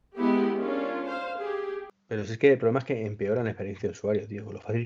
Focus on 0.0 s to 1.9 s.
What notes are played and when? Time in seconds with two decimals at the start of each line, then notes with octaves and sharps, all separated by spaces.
0.16 G#3 B3 E4 G4
0.58 C#4 D4 F4 A#4
1.06 C5 F5
1.38 G4 G#4